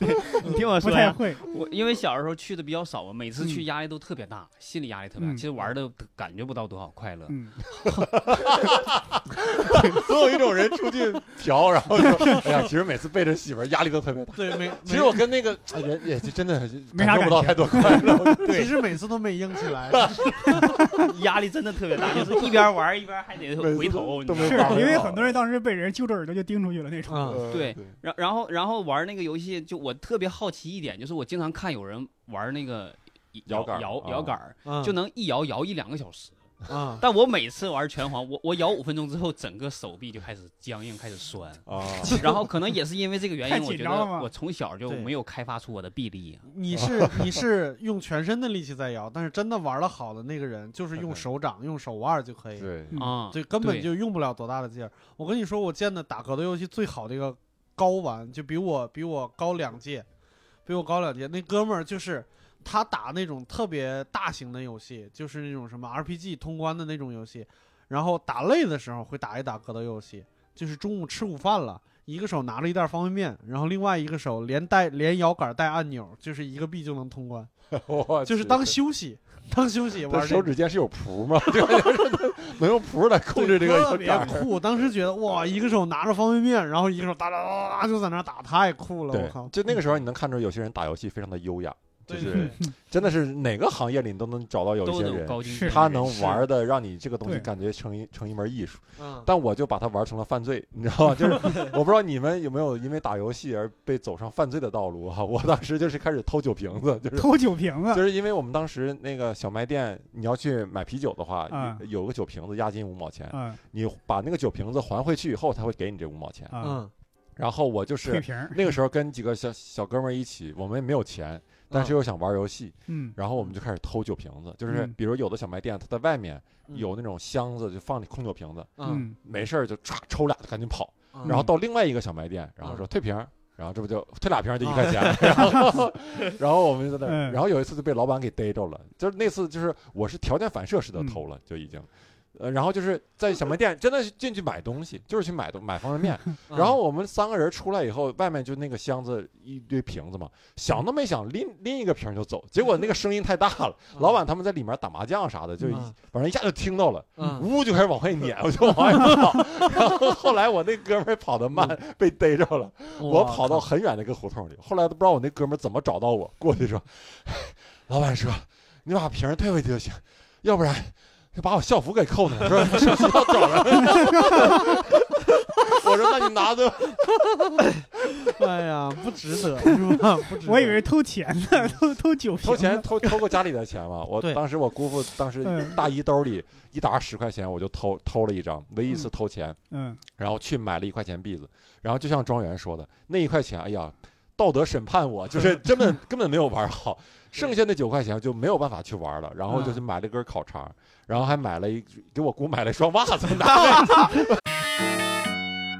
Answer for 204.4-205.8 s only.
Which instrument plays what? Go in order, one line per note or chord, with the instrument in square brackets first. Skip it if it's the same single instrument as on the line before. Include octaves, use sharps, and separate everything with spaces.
[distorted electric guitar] D#3 [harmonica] D#5
[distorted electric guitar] D4
[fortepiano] A2 F#3 A3 [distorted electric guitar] D4
[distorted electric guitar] A4
[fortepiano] F#2 [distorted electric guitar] F#5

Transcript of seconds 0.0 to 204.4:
你听我说呀，太会。我因为小时候去的比较少嘛，每次去嗯压力都特别大，心理压力特别大。嗯其实玩的感觉不到多少快乐。嗯，总有一种人出去嫖，然后说：“哎呀，其实每次背着媳妇儿压力都特别大。对，没，其实我跟那个哎人也就真的没啥感情感受不到太多快乐。没其实每次都没硬起来。压力真的特别大，就是一边玩一边还得回头，是因为很多人当时被人揪着耳朵就盯出去了那种。对然然后然后玩那个游戏，就我特别好奇一点，就是我经常看有人玩那个摇杆摇啊摇杆就能一摇摇一两个小时。啊， 但我每次玩拳皇，我我摇五分钟之后，整个手臂就开始僵硬，开始酸。啊，然后可能也是因为这个原因，我觉得我从小就没有开发出我的臂力。你是 你是用全身的力气在摇，但是真的玩的好的那个人，就是用手掌、用手腕就可以，对，嗯啊，对，根本就用不了多大的劲儿。我跟你说，我见的打格斗游戏最好的一个高玩，就比我比我高两届，比我高两届。那哥们儿就是 他打那种特别大型的游戏，就是那种什么 RPG 通关的那种游戏，然后打累的时候会打一打格斗游戏，就是中午吃午饭了。一个手拿着一袋方便面，然后另外一个手连带连摇杆带按钮，就是一个币就能通关，就是当休息，当休息玩。手指间是有谱吗？这个就是能用谱来控制这个特别。酷。当时觉得哇，一个手拿着方便面，然后一个手哒哒哒哒就在那打，太酷了！我靠，，就那个时候你能看出有些人打游戏非常的优雅，就是真的是哪个行业里你都能找到有一些人，他能玩的让你这个东西感觉成一成一门艺术。嗯，但我就把它玩成了犯罪，你知道吗？就是我不知道你们有没有因为打游戏而被走上犯罪的道路哈。我当时就是开始偷酒瓶子，就是偷酒瓶子，就是因为我们当时那个小卖店，你要去买啤酒的话，啊有有个酒瓶子押金五毛钱，嗯你把那个酒瓶子还回去以后，他会给你这五毛钱。啊，嗯然后我就是那个时候跟几个小小哥们儿一起，我们也没有钱，但是又想玩游戏，嗯。然后我们就开始偷酒瓶子，就是嗯。比如有的小卖店，它在外面嗯。有那种箱子，就放你空酒瓶子，嗯，嗯没事儿就唰抽俩就赶紧跑，嗯。然后到另外一个小卖店，然后说嗯。退瓶儿，然后这不就退俩瓶儿就一块钱，然后然后我们就在那然后有一次就被老板给逮着了，就是那次就是我是条件反射式的偷了，就已经。呃，然后就是在小卖店，真的是进去买东西，就是去买东买方便面。嗯然后我们三个人出来以后，外面就那个箱子一堆瓶子嘛，想都没想拎拎一个瓶就走，结果那个声音太大了， 老板他们在里面打麻将啥的，就反正一下就听到了，嗯呜就开始往外撵，我就往外跑。然后后来我那哥们儿跑得慢，被逮着了，我跑到很远的一个胡同里。后来都不知道我那哥们儿怎么找到我，过去说：“老板说，你把瓶儿退回去就行，要不然就把我校服给扣了。”说上学校找人。我说：“那你拿着。哎呀，不值得 是吧？不值得。我以为是偷钱呢，偷偷酒瓶，偷钱偷偷过家里的钱嘛。我当时我姑父当时嗯大衣兜里一沓十块钱，我就偷偷了一张，唯一一次偷钱。嗯然后去买了一块钱币子，然后就像庄园说的，那一块钱，哎呀，道德审判我，就是 根本根本没有玩好，剩下那九块钱就没有办法去玩了，然后就去买了根烤肠，然后还买了一给我姑买了一双袜子， 拿